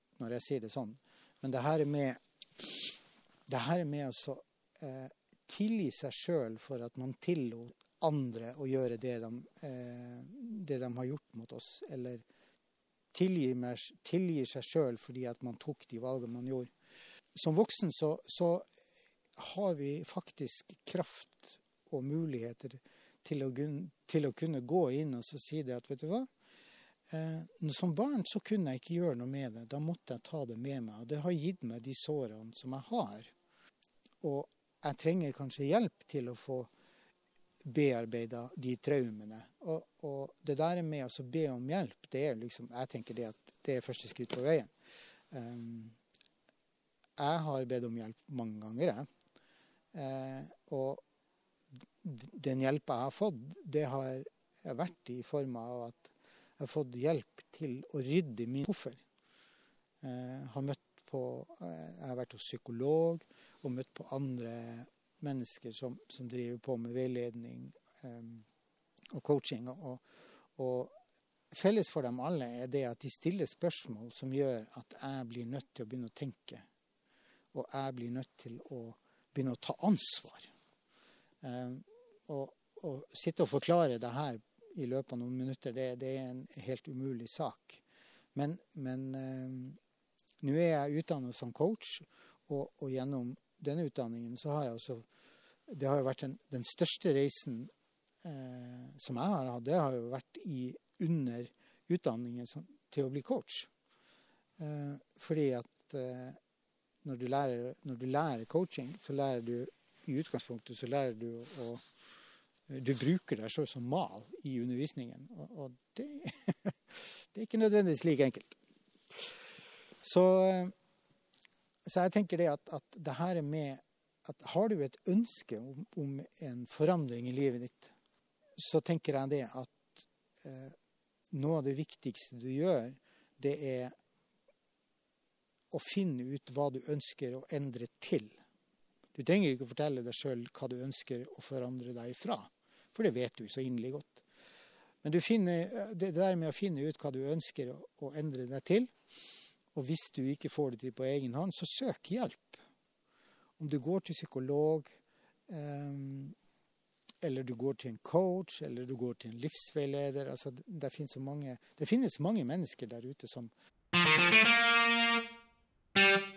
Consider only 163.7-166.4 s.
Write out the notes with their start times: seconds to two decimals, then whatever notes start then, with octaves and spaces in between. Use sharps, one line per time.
163.94 F3
164.06 D#3
164.18 F3
164.32 A3
164.45 A#3
165.96 G3